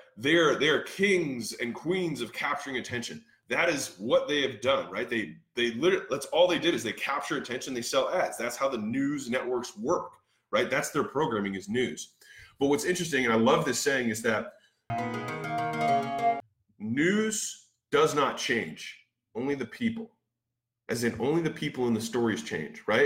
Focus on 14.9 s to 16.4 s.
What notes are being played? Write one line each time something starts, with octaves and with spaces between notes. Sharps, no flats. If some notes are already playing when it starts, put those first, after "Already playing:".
Already playing: A#2 D#4
B3
G#3
D#3
A#3
D#3
A#3
D#4
C#3 C#4
C#3
A#3